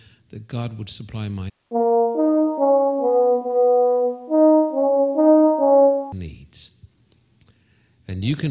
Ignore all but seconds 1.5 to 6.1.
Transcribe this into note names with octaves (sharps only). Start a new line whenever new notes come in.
A#3
D#4
C#4
B3
B3
D#4
C#4
D#4
C#4